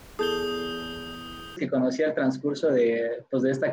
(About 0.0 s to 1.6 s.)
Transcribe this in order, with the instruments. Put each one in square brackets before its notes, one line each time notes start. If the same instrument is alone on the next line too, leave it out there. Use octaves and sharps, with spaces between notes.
[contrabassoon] E2 [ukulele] G#4 A4 [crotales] D#6 G6 G7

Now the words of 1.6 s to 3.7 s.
que conocí al transcurso de, pues, de esta